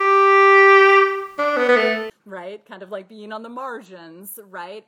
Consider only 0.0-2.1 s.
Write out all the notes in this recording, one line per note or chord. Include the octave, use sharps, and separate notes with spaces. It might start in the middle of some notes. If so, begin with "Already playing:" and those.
Already playing: G4
D4
B3
B3
A3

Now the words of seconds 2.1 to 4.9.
right? Kind of like being on the margins, right?